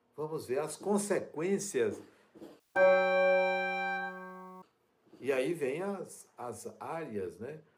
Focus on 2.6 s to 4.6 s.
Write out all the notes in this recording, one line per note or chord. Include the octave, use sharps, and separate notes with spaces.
F#3 G5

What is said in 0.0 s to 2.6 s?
vamos ver as consequências.